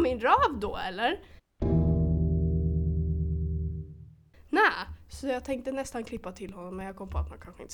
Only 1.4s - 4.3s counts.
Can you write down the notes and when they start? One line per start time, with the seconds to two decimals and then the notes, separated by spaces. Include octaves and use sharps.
1.62 G1 D#2 A#2 E3